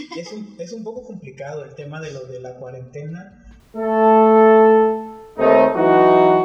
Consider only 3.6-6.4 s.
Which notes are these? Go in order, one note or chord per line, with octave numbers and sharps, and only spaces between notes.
A3 A4
D#2 A3 C4 D#4
E3 F#3 D#4 E4 F#4